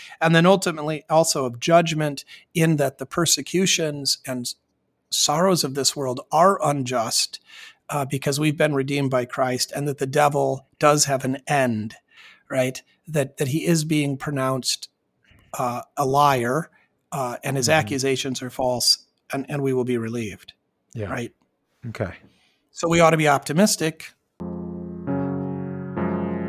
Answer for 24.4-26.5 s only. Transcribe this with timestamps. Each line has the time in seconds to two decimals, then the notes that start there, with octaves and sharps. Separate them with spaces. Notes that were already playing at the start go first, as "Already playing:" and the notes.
Already playing: F2 F3 G#3
25.07 F#2 C#3 F#3 C#4
25.96 F#2 F3 G#3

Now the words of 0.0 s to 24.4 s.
and then ultimately also of judgment in that the persecutions and sorrows of this world are unjust uh, because we've been redeemed by Christ and that the devil does have an end right that that he is being pronounced uh, a liar uh, and his Mhm. accusations are false and, and we will be relieved Yeah. right Okay. so we ought to be optimistic